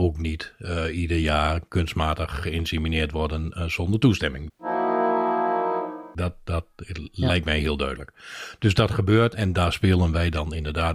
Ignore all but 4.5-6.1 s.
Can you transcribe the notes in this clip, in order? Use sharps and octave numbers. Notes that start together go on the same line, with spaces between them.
F3 F#3 A#3 D#4 E4